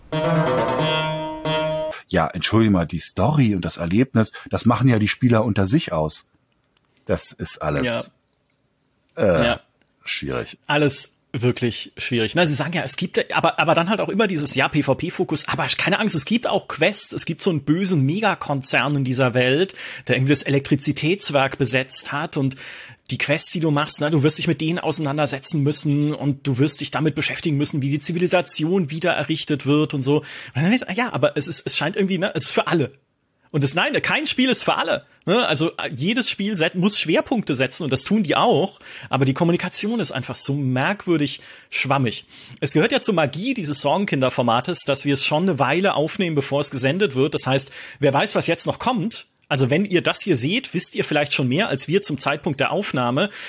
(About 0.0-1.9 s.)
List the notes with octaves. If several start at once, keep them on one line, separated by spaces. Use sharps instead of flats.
D#3
E3
D#3
B2
A2
B2
D#3
D#3